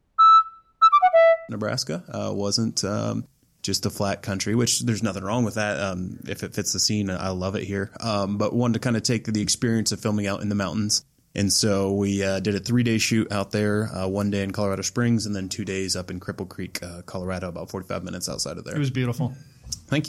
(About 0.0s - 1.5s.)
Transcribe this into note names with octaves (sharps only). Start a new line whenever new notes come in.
E6
E6
D6
F#5
E5